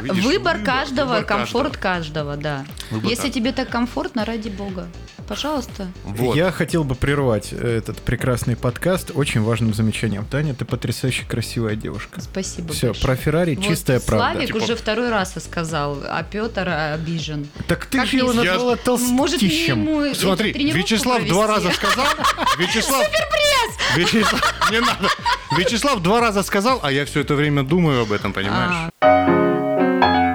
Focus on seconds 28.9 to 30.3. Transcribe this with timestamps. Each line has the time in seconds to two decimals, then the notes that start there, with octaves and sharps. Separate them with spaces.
29.02 F#2 D#5 F#5
29.27 C#3 F3 G#3
29.52 C#3
29.77 F#3 C4
30.02 F2 G#5
30.14 F#5